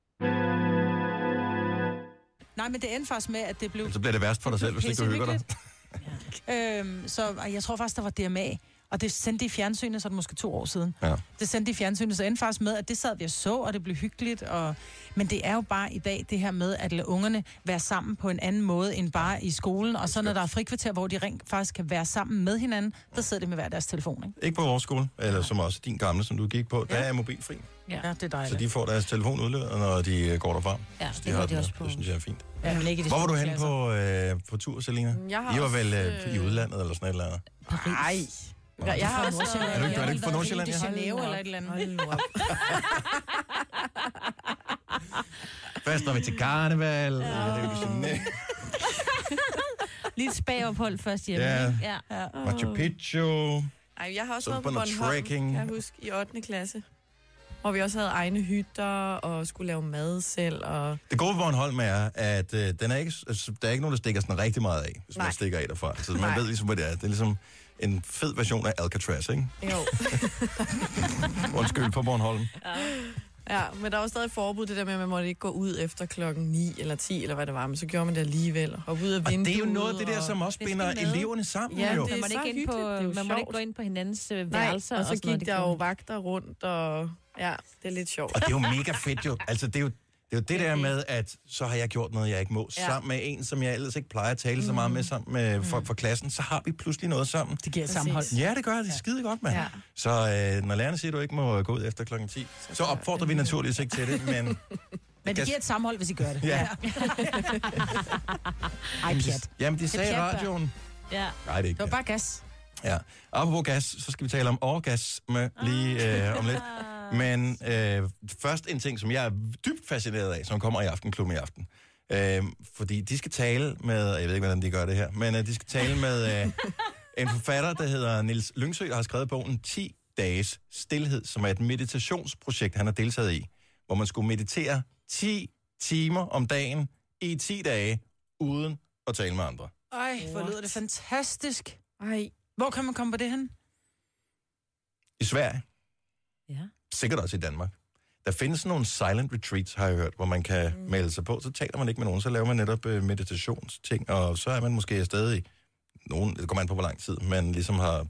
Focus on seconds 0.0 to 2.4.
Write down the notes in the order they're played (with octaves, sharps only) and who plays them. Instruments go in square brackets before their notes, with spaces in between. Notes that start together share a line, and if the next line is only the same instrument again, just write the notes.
[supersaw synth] G#2 F3 B3 B4 A5 G#6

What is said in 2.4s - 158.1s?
Nej, men det endte faktisk med, at det blev Så bliver det værst for dig selv, hvis ikke du hygger dig. Øhm, så jeg tror faktisk, der var DMA. Og det sendte de i fjernsynet, så er det måske to år siden. Ja. Det sendte de i fjernsynet, så endte faktisk med, at det sad vi og så, og det blev hyggeligt. Og... Men det er jo bare i dag det her med, at lade ungerne være sammen på en anden måde end bare i skolen. Og så når der er frikvarter, hvor de rent faktisk kan være sammen med hinanden, der sidder de med hver deres telefon. Ikke? Ikke på vores skole, eller som også din gamle, som du gik på, der er mobilfri. Ja, det er Så dejligt. de får deres telefon udleveret, når de øh, går derfra. Ja, Så det gør har de den. også på. Det synes jeg er fint. Ja, men ikke de Hvor var du klasser. på, øh, på tur, Selina? Jeg har I var vel øh, i udlandet eller sådan et eller andet? Nej. Jeg, jeg har også... Er du ikke- er du ikke fra Nordsjælland, ja? Janeiro eller et eller andet. Hold nu op. Først når vi til karneval. Ja. Lige et spagophold først hjemme. Ja. ja. Machu Picchu. Ej, jeg har også Så været på Bornholm, trekking. kan jeg huske, i 8. klasse. Hvor vi også havde egne hytter og skulle lave mad selv. Og... Det gode ved Bornholm er, at øh, den er ikke, altså, der er ikke nogen, der stikker sådan rigtig meget af, hvis Nej. man Nej. stikker af derfra. Så man Nej. ved ligesom, hvad det er. Det er ligesom en fed version af Alcatraz, ikke? Jo. Undskyld på Bornholm. Ja, men der var stadig forbud, det der med, at man måtte ikke gå ud efter klokken 9 eller 10, eller hvad det var, men så gjorde man det alligevel. Hoppe ud af Og vinduet. det er jo noget af det der, og- som også binder eleverne sammen, Ja, jo. det Man er må så ikke, ind på, man må ikke gå ind på hinandens øh, Nej, værelser. og så sådan noget, gik det der jo vagter rundt, og ja, det er lidt sjovt. Og det er jo mega fedt jo. Altså, det er jo det, er jo det der med, at så har jeg gjort noget, jeg ikke må. Ja. Sammen med en, som jeg ellers ikke plejer at tale så meget med, sammen med folk fra klassen, så har vi pludselig noget sammen. Det giver et Præcis. sammenhold. Ja, det gør det. Det er skide godt, mand. Ja. Så øh, når lærerne siger, at du ikke må gå ud efter klokken 10, så opfordrer vi naturligvis ikke til det, men... Men det giver et sammenhold, hvis I gør det. Ja. Ej, pjat. Jamen, de sagde i radioen... Ja. Nej, det er ikke Det var bare gas. Ja. Apropos gas, så skal vi tale om orgasme lige øh, om lidt. Men øh, først en ting, som jeg er dybt fascineret af, som kommer i Aftenklubben i aften. Øh, fordi de skal tale med, jeg ved ikke, hvordan de gør det her, men øh, de skal tale med øh, en forfatter, der hedder Nils Lyngsø, der har skrevet bogen 10 dages stillhed, som er et meditationsprojekt, han har deltaget i, hvor man skulle meditere 10 timer om dagen i 10 dage, uden at tale med andre. Ej, hvor lyder det fantastisk. Ej, Hvor kan man komme på det hen? I Sverige. ja. sikkert også i Danmark. Der findes nogle silent retreats, har jeg hørt, hvor man kan mm. melde sig på. Så taler man ikke med nogen, så laver man netop øh, meditationsting, og så er man måske afsted i nogen, det kommer an på, hvor lang tid man ligesom har